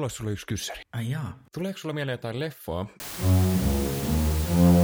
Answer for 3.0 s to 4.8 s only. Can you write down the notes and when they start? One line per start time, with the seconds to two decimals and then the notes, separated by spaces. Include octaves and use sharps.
3.21 F#2
3.59 C#2
4.02 D#2
4.50 F2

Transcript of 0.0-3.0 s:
olisi sulle yksi kyssäri. Ai jaa. Tuleeko sulla mieleen jotain leffoa,